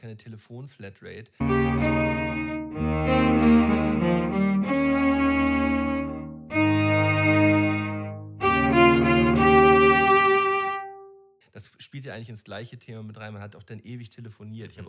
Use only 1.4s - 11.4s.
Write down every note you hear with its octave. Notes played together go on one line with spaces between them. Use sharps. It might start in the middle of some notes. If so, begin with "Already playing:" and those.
Already playing: D#2 C#3
G4
D#4
D#2 D#3
C4
A#3
G#3
F3
G3
D#2 D#3 C#4
G#2 D#3 D#4
D#2 C#3 G4
F4
F4
G4